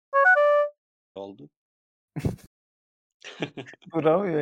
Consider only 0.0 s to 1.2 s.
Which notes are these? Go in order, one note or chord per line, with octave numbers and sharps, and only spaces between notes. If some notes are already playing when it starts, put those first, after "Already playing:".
C#5
F#5
D5